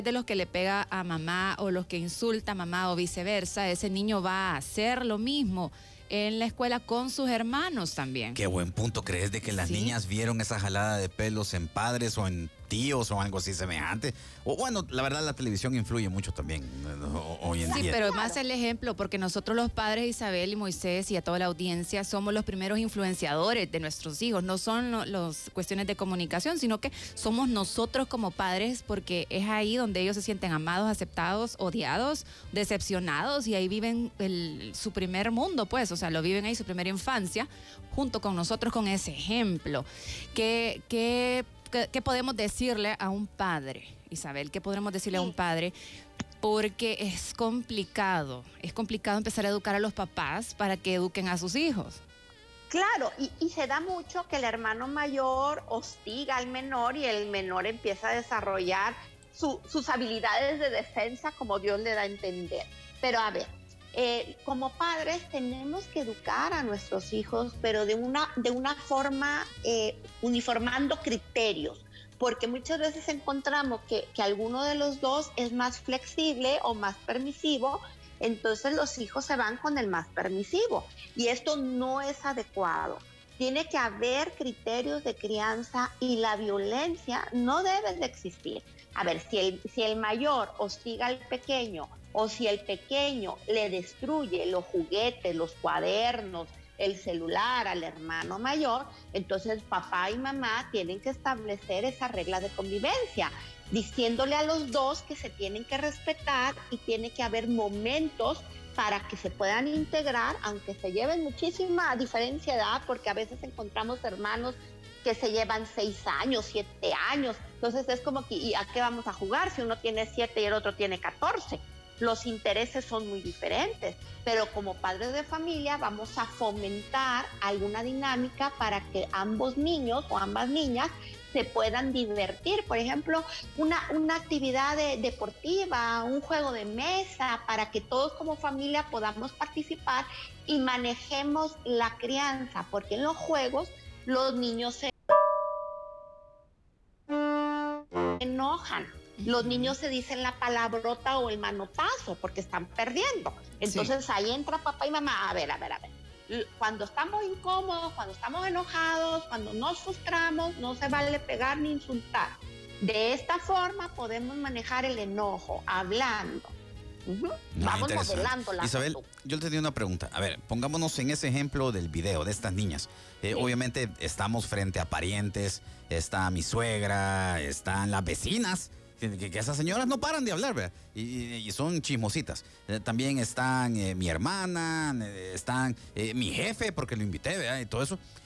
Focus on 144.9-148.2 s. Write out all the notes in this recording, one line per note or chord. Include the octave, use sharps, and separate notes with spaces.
D5 D#5 B5 D6
D4
F2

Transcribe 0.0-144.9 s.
de los que le pega a mamá o los que insulta a mamá o viceversa, ese niño va a hacer lo mismo en la escuela con sus hermanos también. Qué buen punto. ¿Crees de que las niñas vieron esa jalada de pelos en padres o en tíos o algo así semejante. O bueno, la verdad la televisión influye mucho también hoy en día. Sí, pero más el ejemplo, porque nosotros los padres, Isabel y Moisés y a toda la audiencia, somos los primeros influenciadores de nuestros hijos. No son las cuestiones de comunicación, sino que somos nosotros como padres, porque es ahí donde ellos se sienten amados, aceptados, odiados, decepcionados y ahí viven su primer mundo, pues, o sea, lo viven ahí su primera infancia, junto con nosotros con ese ejemplo. Que ¿qué, podemos decirle a un padre, Isabel? ¿Qué podremos decirle a un padre? Porque es complicado, es complicado empezar a educar a los papás para que eduquen a sus hijos. Claro, y, se da mucho que el hermano mayor hostiga al menor y el menor empieza a desarrollar sus habilidades de defensa como Dios le da a entender. Pero a ver, eh, como padres tenemos que educar a nuestros hijos, pero de una, de una forma eh, uniformando criterios, porque muchas veces encontramos que, que alguno de los dos es más flexible o más permisivo entonces los hijos se van con el más permisivo y esto no es adecuado. Tiene que haber criterios de crianza y la violencia no debe de existir. A ver, si el, si el mayor hostiga al pequeño o si el pequeño le destruye los juguetes, los cuadernos, el celular al hermano mayor, entonces papá y mamá tienen que establecer esa regla de convivencia, diciéndole a los dos que se tienen que respetar y tiene que haber momentos para que se puedan integrar, aunque se lleven muchísima diferencia de edad, porque a veces encontramos hermanos que se llevan seis años, siete años. Entonces es como que, ¿y a qué vamos a jugar si uno tiene siete y el otro tiene catorce? Los intereses son muy diferentes, pero como padres de familia vamos a fomentar alguna dinámica para que ambos niños o ambas niñas se puedan divertir. Por ejemplo, una, una actividad deportiva, un juego de mesa, para que todos como familia podamos participar y manejemos la crianza, porque en los juegos los niños se